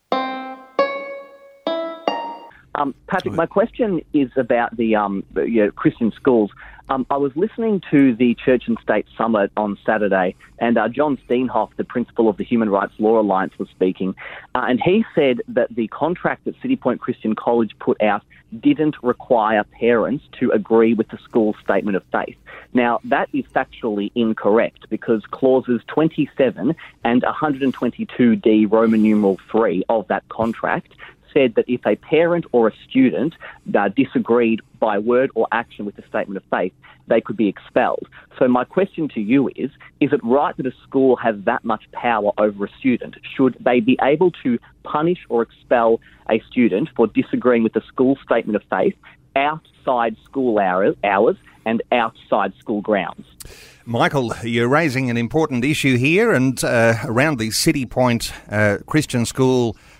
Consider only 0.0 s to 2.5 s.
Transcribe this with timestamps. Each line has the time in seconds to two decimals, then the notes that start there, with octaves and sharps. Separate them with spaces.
0.12 C4
0.79 C#5
1.67 E4
2.08 A#5